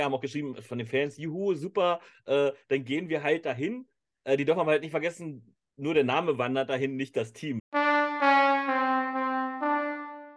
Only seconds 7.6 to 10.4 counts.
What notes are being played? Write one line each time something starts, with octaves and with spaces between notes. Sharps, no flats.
D4
C#4
C4
C4
D4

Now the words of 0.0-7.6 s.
haben auch geschrieben, von den Fans, juhu, super, äh, dann gehen wir halt dahin. Äh, die dürfen aber halt nicht vergessen, nur der Name wandert dahin, nicht das Team.